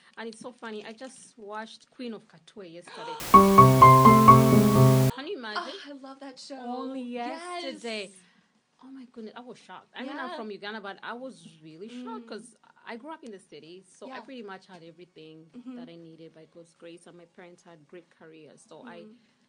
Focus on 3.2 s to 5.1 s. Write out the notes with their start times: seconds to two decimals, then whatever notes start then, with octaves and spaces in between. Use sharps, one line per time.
3.34 G3 C#6
3.58 C3 C#6
3.81 C3 C6
4.05 A3 C6
4.28 C3 C#6
4.52 G#3
4.75 C3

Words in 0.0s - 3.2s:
And it's so funny. I just watched Queen of Katwe yesterday.